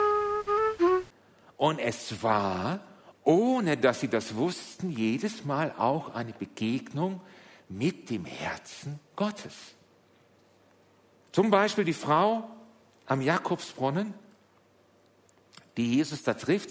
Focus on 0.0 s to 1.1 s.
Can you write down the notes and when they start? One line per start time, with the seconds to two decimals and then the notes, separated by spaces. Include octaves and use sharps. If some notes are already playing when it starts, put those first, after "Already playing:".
Already playing: G#4
0.47 G#4
0.58 A4
0.80 F4
0.87 F#4